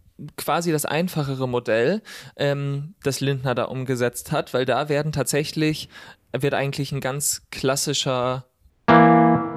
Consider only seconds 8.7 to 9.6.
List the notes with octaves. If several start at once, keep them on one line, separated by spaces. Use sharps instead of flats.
E3 A#3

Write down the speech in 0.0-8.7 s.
quasi das einfachere Modell, ähm, das Lindner da umgesetzt hat, weil da werden tatsächlich, wird eigentlich ein ganz klassischer